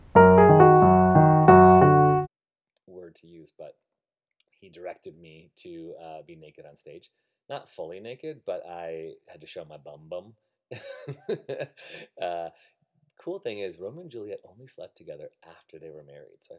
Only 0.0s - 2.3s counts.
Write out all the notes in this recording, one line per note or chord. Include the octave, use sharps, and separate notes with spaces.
F#2 A#4
G#4
D#3
F#4
F#2
D#3
F#2 F#4
D3 F#4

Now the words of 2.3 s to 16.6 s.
word to use, but he directed me to uh, be naked on stage. Not fully naked, but I had to show my bum bum. uh, cool thing is, Romeo and Juliet only slept together after they were married, so I